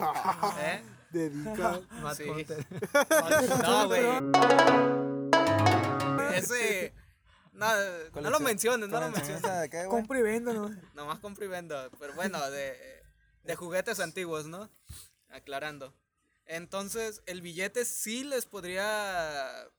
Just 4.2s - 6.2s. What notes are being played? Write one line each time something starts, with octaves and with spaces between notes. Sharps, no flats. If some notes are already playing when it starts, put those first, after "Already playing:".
Already playing: C#3
F#4
B3
C#4
E4
C#3 B3
E4
G#2
A2
F#4
B2
C#3
C#3